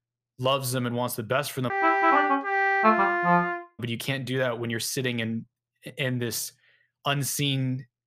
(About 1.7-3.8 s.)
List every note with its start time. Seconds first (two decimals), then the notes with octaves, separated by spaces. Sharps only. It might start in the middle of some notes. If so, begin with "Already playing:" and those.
Already playing: G4
1.83 E4
2.03 E4
2.12 C#4
2.16 D4
2.30 C#4
2.44 G4
2.84 A3 F4
2.98 G3
3.25 F3